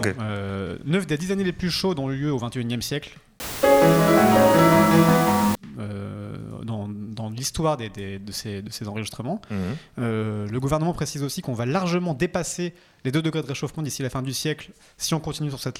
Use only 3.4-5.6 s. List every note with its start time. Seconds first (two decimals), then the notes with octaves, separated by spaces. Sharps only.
3.63 C#4 G#4
3.82 E3
3.99 G#3
4.08 E4
4.17 A2 F#4
4.32 C#4 D#4
4.46 D#4
4.54 E3 E4
4.72 G#2 E4
4.91 E3
5.08 B3
5.27 G#2